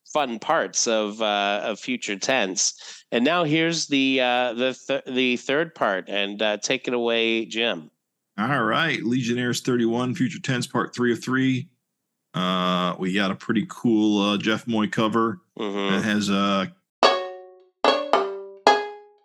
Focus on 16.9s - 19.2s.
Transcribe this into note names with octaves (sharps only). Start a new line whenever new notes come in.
F#4 C#5
D4 C#5
G3
G#4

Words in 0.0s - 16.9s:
fun parts of uh, of future tense, and now here's the uh, the th- the third part. And uh, take it away, Jim. All right. Legionnaires 31, Future Tense, Part 3 of 3. Uh, we got a pretty cool uh, Jeff Moy cover Mhm. that has a